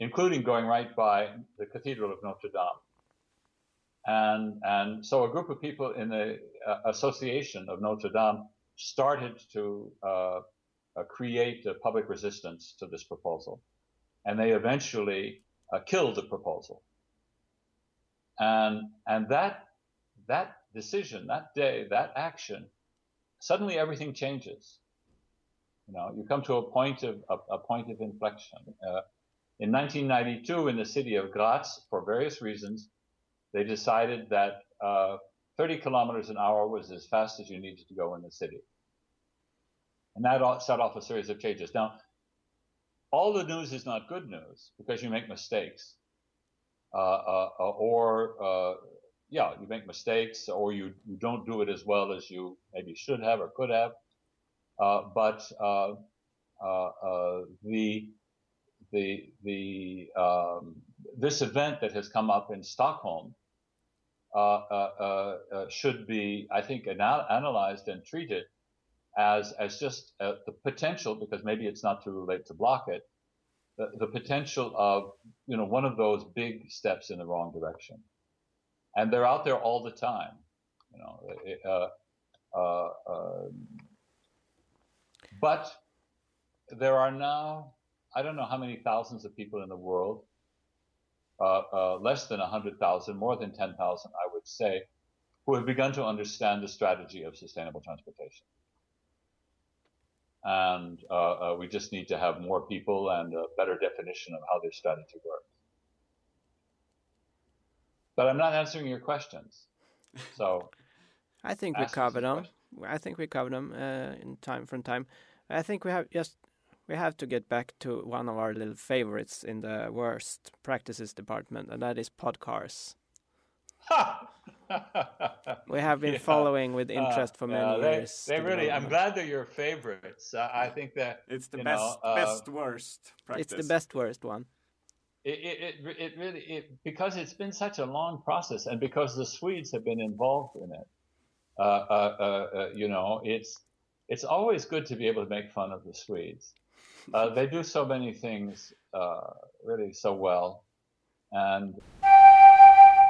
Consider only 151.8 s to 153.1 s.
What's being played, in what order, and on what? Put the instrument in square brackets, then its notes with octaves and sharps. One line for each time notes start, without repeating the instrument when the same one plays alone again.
[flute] G5